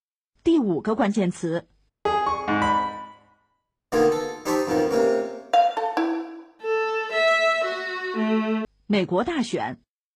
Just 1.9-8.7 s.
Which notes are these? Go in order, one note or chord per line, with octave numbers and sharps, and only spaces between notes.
G#4
C#6
G#2
B5
B2 D3 D#3 A#3 F4 G#4
A4
D#4 G4 C5 E5 A5 C#6
F2 B2 D#3 F3
C3 A#3 C#4
F5
A4
E4
A4
E5
F#4
A3